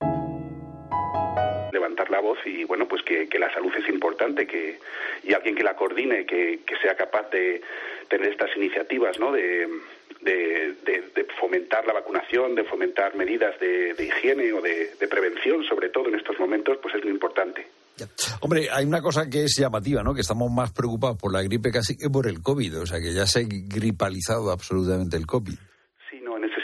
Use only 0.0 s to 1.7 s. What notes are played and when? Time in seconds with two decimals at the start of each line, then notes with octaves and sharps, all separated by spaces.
0.01 D#2 C#3 E3 E5 G#5
0.91 G#5 B5
1.14 E5 G#5
1.37 D#5 F#5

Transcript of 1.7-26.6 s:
levantar la voz y bueno pues que, que la salud es importante que y alguien que la coordine que, que sea capaz de tener estas iniciativas ¿no? de, de, fomentar la vacunación, de fomentar medidas de, higiene o de, prevención sobre todo en estos momentos pues es lo importante. Hombre, hay una cosa que es llamativa, ¿no? Que estamos más preocupados por la gripe casi que por el COVID, o sea, que ya se ha gripalizado absolutamente el COVID. Sí, no, en ese